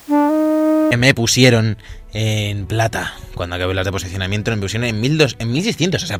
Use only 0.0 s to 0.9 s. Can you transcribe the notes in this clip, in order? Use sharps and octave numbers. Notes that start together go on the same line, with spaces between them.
D4
D#4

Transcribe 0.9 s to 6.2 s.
social. me pusieron en plata cuando acabé las de posicionamiento, me pusieron en, 1200, en 1600, o sea,